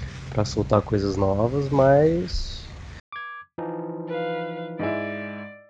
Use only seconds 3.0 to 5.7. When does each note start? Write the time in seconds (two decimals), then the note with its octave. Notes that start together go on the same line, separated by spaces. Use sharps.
3.12 D6 G#6
3.58 E3 F3 D#4
4.08 B4 F5
4.79 G#2 G#3 E4 D5